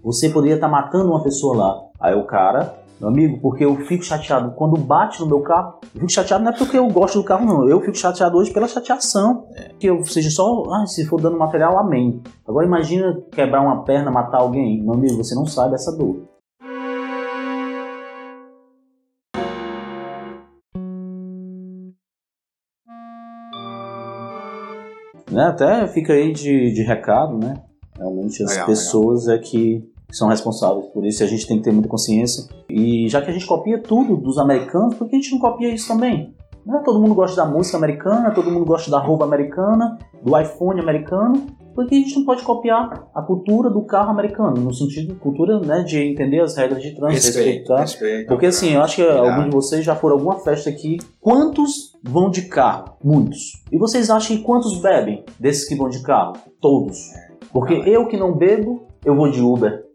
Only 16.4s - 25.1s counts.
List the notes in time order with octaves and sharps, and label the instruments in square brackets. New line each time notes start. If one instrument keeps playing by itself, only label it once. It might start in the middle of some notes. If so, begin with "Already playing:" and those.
[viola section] C4 B4 C#5
[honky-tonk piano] C#2 F#3 A#3
[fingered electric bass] F#3
[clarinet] A#3
[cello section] A#2 [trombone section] G3 [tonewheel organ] D6
[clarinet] G#3 [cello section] A4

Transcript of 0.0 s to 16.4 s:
Você poderia estar matando uma pessoa lá. Aí o cara meu amigo, porque eu fico chateado quando bate no meu carro. Eu fico chateado não é porque eu gosto do carro, não. Eu fico chateado hoje pela chateação. Que eu seja só, ah, se for dando material, amém. Agora imagina quebrar uma perna, matar alguém. Meu amigo, você não sabe essa dor.